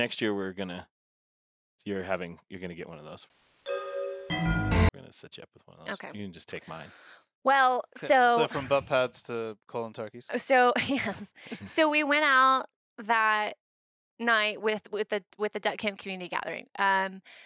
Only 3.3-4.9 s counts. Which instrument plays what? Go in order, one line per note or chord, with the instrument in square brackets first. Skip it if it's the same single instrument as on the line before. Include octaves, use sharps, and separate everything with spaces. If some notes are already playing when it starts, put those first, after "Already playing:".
[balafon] G4 B4 C#5
[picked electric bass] E3 [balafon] D4 D#4 F#5
[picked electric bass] G#1 [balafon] G#3
[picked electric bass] F2 [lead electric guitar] A3 C5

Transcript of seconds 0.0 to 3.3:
next year we're gonna. You're having. You're gonna get one of those.